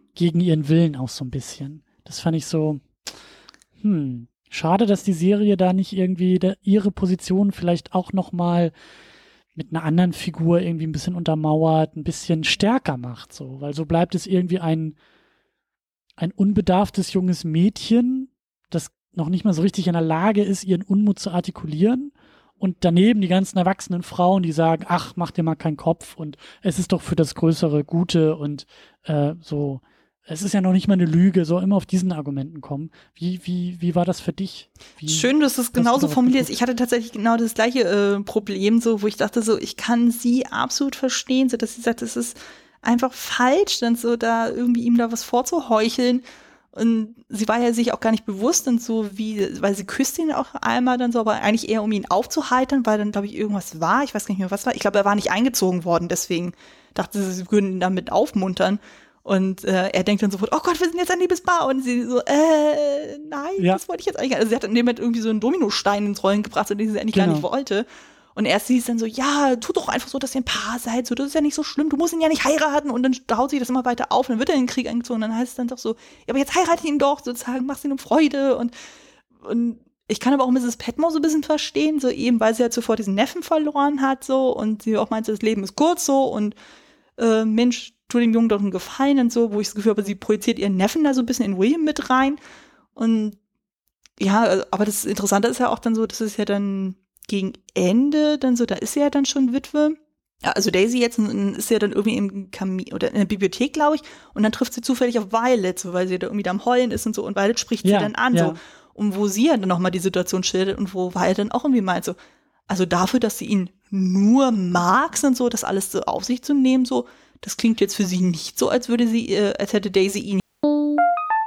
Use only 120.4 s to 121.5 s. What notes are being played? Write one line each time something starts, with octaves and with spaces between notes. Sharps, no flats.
D4
F5
D#6
A5